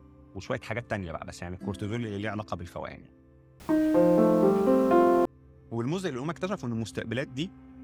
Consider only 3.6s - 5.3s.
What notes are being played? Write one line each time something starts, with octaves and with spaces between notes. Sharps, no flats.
D#4
F3
A3
G3
C4
F4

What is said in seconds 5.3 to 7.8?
والمذهل اللي هم اكتشفوا إن المستقبلات دي